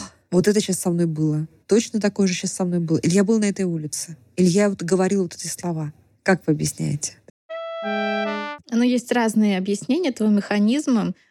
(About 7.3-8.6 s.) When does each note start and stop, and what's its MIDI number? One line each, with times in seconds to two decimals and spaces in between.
7.50 8.30 76
7.85 8.43 56
7.85 8.23 79
8.26 8.53 62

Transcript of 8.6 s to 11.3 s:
Но есть разные объяснения этого механизма.